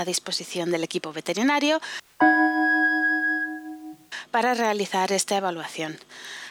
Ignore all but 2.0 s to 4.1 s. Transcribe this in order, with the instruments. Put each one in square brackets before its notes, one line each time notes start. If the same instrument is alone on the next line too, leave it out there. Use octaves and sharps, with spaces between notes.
[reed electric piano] D#4 F#5 B5 [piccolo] G#6